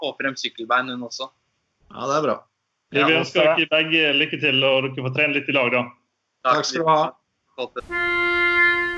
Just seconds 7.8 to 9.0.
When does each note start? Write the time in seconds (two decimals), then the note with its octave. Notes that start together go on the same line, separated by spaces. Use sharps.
7.91 F4